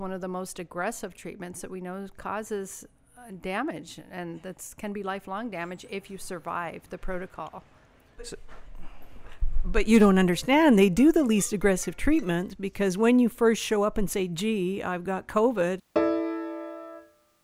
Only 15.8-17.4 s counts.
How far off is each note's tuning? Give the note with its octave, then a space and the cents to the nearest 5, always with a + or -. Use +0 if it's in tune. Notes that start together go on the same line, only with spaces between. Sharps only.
E4 +0 A4 +0 D5 +25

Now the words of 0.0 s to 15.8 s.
one of the most aggressive treatments that we know causes uh, damage, and that can be lifelong damage if you survive the protocol. But you don't understand. They do the least aggressive treatment because when you first show up and say, gee, I've got COVID,